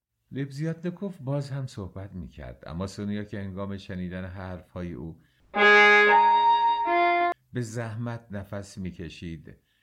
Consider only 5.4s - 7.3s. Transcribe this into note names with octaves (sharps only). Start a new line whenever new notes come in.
G#3 G#4
A#5
F4